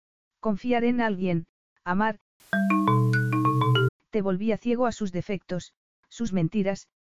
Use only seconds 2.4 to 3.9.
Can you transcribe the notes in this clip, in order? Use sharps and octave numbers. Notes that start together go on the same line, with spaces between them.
G3
D#4
B2
F#6
D#4
C3
B2
G4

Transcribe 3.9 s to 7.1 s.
te volvía ciego a sus defectos, sus mentiras,